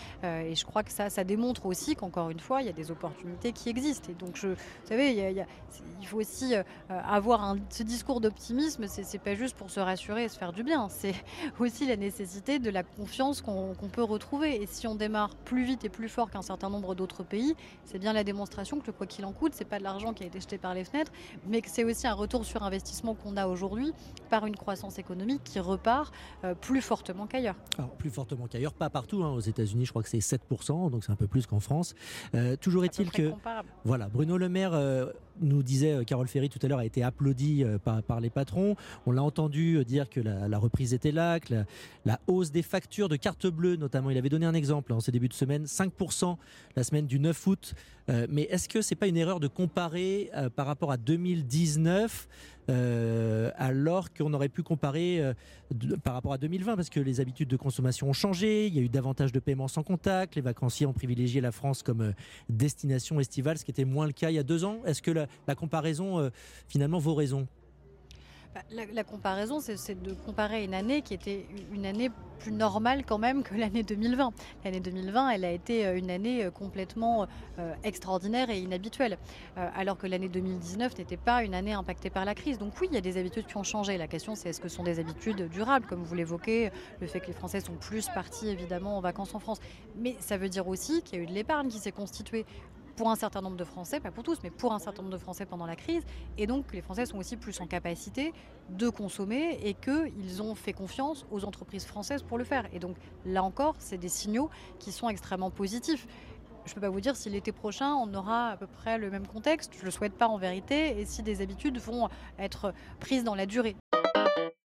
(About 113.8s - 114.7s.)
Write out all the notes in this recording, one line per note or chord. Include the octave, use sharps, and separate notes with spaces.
E3 D#5
E5
G#3 C4 D#4
D5
E3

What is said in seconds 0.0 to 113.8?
Euh, et je crois que ça, ça démontre aussi qu'encore une fois, il y a des opportunités qui existent. Et donc, je, vous savez, il, faut aussi euh, avoir ce discours d'optimisme. C'est pas juste pour se rassurer et se faire du bien. C'est aussi la nécessité de la confiance qu'on peut retrouver. Et si on démarre plus vite et plus fort qu'un certain nombre d'autres pays, c'est bien la démonstration que le quoi qu'il en coûte, c'est pas de l'argent qui a été jeté par les fenêtres, mais que c'est aussi un retour sur investissement qu'on a aujourd'hui par une croissance économique qui repart euh, plus fortement qu'ailleurs. Plus fortement qu'ailleurs, pas partout. Hein. Aux États-Unis, je crois que c'est 7%, donc c'est un peu plus qu'en France. Euh, toujours est-il que. Voilà, Bruno Le Maire. Euh, nous disait Carole Ferry tout à l'heure a été applaudi par, les patrons. On l'a entendu dire que la, reprise était là, que la, hausse des factures de carte bleue notamment, il avait donné un exemple en ces débuts de semaine, 5% la semaine du 9 août. mais est-ce que c'est pas une erreur de comparer par rapport à 2019 alors qu'on aurait pu comparer par rapport à 2020 parce que les habitudes de consommation ont changé, il y a eu davantage de paiements sans contact, les vacanciers ont privilégié la France comme euh, destination estivale, ce qui était moins le cas il y a deux ans. Est-ce que la, comparaison euh, finalement vaut raison? La, comparaison, c'est de comparer une année qui était une année plus normale quand même que l'année 2020. L'année 2020, elle a été euh, une année euh, complètement euh, extraordinaire et inhabituelle, alors que l'année 2019 n'était pas une année impactée par la crise. Donc oui, il y a des habitudes qui ont changé. La question, c'est est-ce que ce sont des habitudes durables, comme vous l'évoquez, le fait que les Français sont plus partis évidemment en vacances en France. Mais ça veut dire aussi qu'il y a eu de l'épargne qui s'est constituée pour un certain nombre de Français, pas pour tous, mais pour un certain nombre de Français pendant la crise. Et donc les Français sont aussi plus en capacité de consommer et qu'ils ont fait confiance aux entreprises françaises pour le faire. Et donc là encore, c'est des signaux qui sont extrêmement positifs. Je ne peux pas vous dire si l'été prochain, on aura à peu près le même contexte. Je ne le souhaite pas en vérité. Et si des habitudes vont être prises dans la durée.